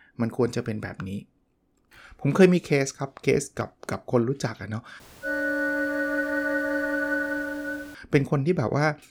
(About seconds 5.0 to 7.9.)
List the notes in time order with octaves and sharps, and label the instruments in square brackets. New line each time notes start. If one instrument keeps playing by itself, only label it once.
[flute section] D4 C#5 D#5 F#6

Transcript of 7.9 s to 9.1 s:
เป็นคนที่แบบว่า